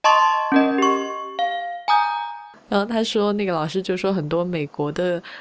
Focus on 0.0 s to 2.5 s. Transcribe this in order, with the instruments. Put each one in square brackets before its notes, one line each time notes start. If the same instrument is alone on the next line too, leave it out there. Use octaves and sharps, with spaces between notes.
[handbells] D#5 A5 C6 C#6 D#6 A6
C#4 A#4 D#5
G4 C#6
F5
G#5 A#5 D#6 G6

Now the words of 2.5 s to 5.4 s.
然后他说，那个老师就说，很多美国的